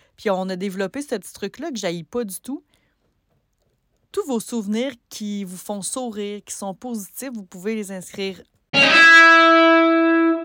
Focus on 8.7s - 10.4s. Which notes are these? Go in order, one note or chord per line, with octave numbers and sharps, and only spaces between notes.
C#4
D#4
E4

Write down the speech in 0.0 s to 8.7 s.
puis on a développé ce petit truc-là que j'aille pas du tout. Tous vos souvenirs qui vous font sourire, qui sont positifs, vous pouvez les inscrire